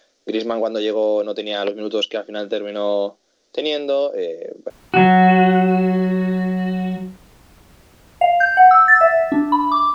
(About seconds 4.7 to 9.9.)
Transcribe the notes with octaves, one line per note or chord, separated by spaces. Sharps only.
F#3 F#4
F5
G6
F#5
E6
A6
E5
D4
B5
D6